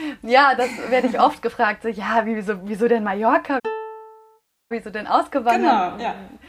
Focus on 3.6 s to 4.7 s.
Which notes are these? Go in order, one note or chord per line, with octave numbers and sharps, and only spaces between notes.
A4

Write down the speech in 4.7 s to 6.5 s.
Wieso denn ausgewandert? Genau, ja.